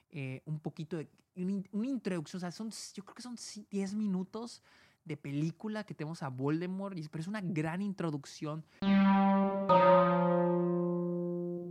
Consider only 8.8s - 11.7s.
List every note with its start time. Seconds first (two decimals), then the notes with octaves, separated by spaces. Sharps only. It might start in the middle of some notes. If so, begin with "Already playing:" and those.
8.82 G3
9.69 F3 C#5 A#5 D#6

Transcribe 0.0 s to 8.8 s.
Eh, un poquito de una, introducción, son, yo creo que son 10 minutos de película que tenemos a Voldemort, pero es una gran introducción.